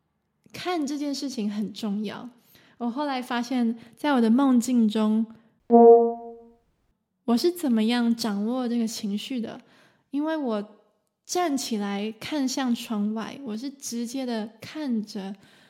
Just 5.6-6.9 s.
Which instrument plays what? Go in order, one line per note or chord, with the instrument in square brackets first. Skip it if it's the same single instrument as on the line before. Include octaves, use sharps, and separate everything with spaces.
[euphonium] A#3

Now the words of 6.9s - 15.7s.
我是怎么样掌握这个情绪的，因为我。站起来看向窗外，我是直接的看着